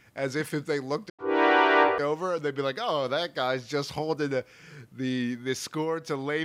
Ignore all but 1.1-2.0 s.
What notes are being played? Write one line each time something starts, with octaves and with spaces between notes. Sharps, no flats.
D4 E4 F#4 G4 A#4 B4